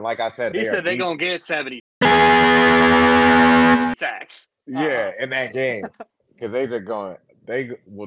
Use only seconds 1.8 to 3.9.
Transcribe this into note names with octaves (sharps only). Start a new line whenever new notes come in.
B3 G#4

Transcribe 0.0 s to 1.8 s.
like I said, he they said they deep- gonna get 70